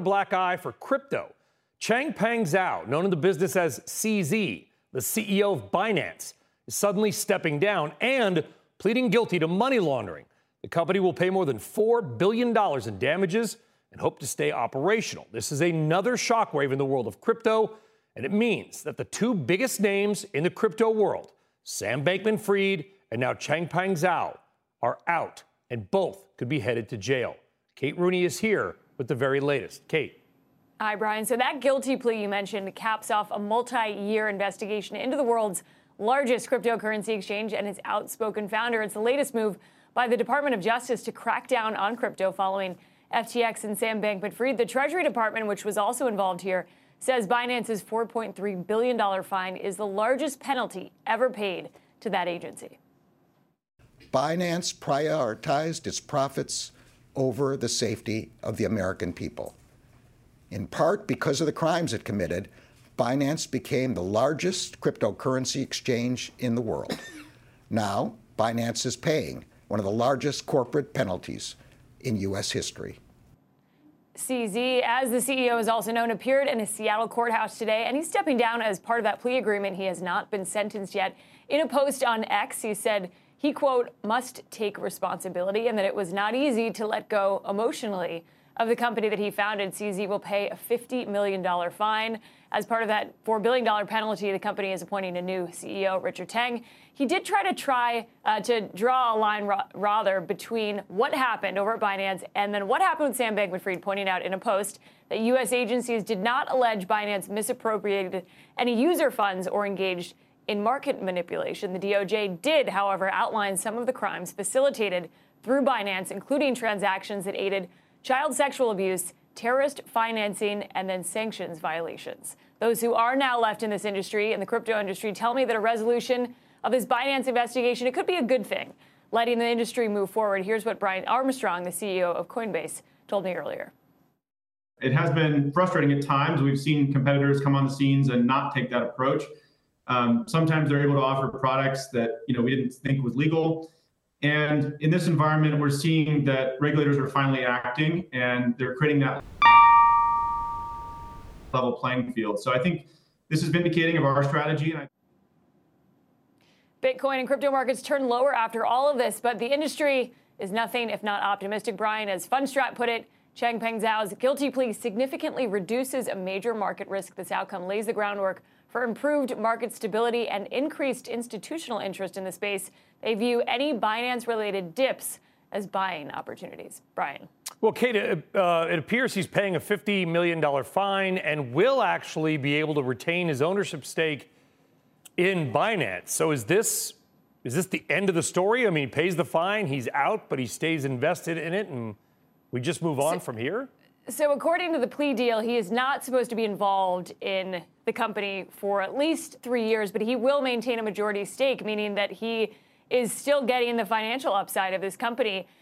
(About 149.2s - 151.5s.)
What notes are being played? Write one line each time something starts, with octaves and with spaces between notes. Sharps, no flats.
A#5 D6